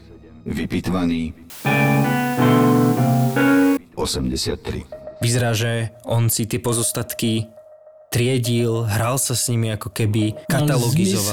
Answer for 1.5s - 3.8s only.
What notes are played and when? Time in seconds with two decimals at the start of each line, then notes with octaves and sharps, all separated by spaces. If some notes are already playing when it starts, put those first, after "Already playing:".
1.65 C#2 A2 C#3 D5 G5 G#5
2.04 B3
2.37 B2 D3 E3 A3 C6
2.97 C3 A#3
3.36 C#4 A#4 B4 C#5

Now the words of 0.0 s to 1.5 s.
vypitvaný